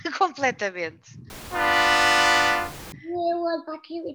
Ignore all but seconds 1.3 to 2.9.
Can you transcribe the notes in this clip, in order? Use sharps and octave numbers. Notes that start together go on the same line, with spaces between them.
B3 D4 F4 B5